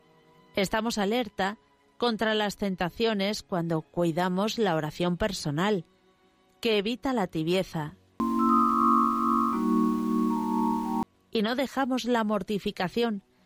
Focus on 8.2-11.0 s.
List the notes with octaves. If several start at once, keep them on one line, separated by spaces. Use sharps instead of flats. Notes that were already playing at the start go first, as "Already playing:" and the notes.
Already playing: A#3 C#4 E4 C6
E6
D#6
D6
C#6
G3 A#3 D#4 F#4
A#5
A5
A#5
G5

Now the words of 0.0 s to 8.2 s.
Estamos alerta contra las tentaciones cuando cuidamos la oración personal, que evita la tibieza,